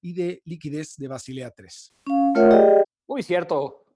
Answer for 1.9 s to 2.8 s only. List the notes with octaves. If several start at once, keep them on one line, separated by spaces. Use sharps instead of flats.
C#4 F5
A3 F4 A#4 C#5 E5 F#5
G4 G#4 D5 D#5 G5